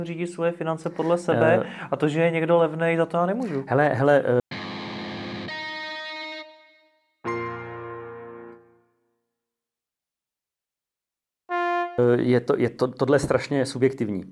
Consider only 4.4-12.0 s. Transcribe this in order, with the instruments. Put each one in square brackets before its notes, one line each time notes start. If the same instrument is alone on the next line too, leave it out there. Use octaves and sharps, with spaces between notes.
[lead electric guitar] F2 G#2
D#5 A#5
[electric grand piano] F2 A#2 F4 A#4 C6 C7
[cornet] F4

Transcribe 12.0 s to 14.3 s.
je, to, je to, tohle strašně subjektivní.